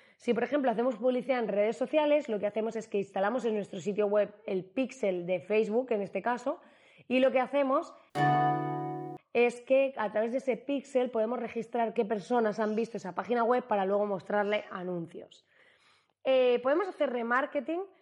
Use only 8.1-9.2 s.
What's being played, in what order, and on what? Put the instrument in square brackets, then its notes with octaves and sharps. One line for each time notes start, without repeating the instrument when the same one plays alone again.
[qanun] D3 E3 B3 [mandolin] F#4 F#5 A5